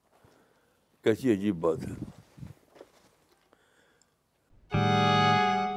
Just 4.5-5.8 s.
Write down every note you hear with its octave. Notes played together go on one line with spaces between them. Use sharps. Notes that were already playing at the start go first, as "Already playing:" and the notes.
A2 D#3 G3 G#4 F#5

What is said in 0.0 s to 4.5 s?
کیسی عجیب بات ہے